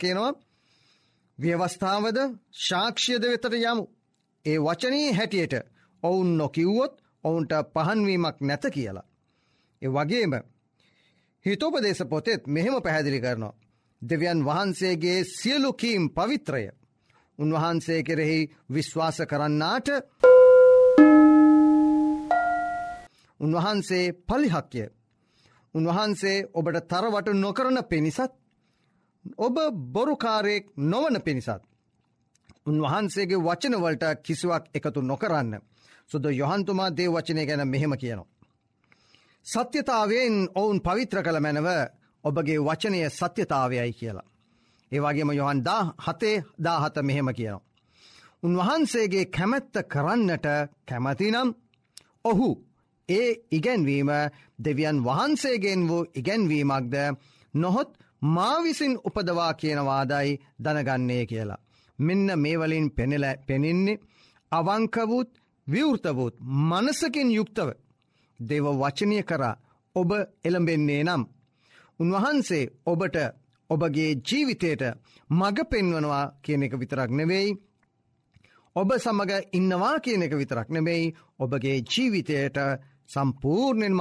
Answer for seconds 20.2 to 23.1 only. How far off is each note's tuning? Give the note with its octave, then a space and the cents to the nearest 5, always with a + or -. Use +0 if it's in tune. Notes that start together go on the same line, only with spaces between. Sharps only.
B4 +45
D#4 -35
F5 +10